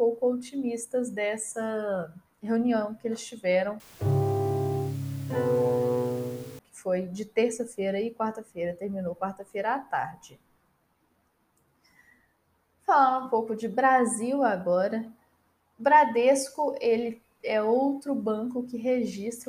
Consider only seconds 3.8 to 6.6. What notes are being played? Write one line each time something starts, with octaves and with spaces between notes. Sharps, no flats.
G#2 C#3 E4 F4 G4
B2 C4 A4 B4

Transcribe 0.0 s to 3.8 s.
pouco otimistas dessa reunião que eles tiveram,